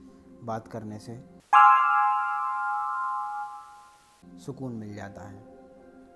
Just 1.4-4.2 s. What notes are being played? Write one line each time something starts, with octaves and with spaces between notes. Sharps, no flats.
G#5 C6 D6 E6 F6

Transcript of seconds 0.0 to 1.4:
बात करने से